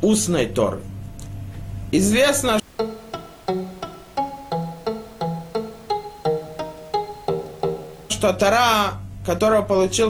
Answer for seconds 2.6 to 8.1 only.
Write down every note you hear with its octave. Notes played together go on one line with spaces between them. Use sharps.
A3
E4
F#3
E4
C#4
E3
A3
E3
A3
G#4
D#3
D#4
G#4
D#2
D#2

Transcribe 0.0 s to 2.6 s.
устной Торы. Известно,